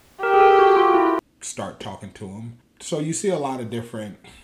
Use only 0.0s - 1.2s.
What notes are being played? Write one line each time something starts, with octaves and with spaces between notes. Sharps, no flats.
G4 A#4
G#4
A4
F#4
F4
E4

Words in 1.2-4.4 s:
start talking to them. So you see a lot of different